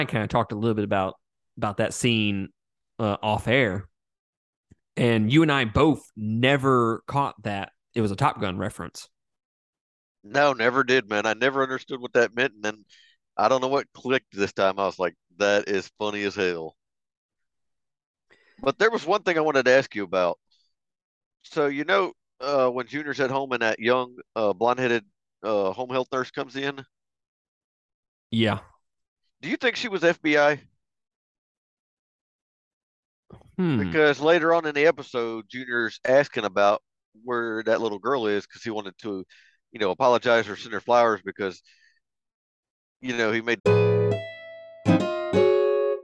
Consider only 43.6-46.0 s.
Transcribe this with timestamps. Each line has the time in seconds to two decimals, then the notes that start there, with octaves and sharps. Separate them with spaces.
43.66 A2 F3 G#4 B4 D5
44.11 E5
44.85 E3 F3 C4 D#4 E4
45.00 F4 D#5
45.33 F#4 G#4 B4 C#5